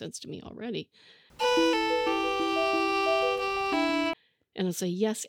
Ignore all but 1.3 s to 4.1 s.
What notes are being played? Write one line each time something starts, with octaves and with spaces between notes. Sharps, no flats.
B4 A5
E4
E4 A4
B4
E4 G4
B4
E4
E5
E4
E4
E5
B4
G4 G5
G5
D4 E4
D4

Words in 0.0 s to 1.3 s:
sense to me already."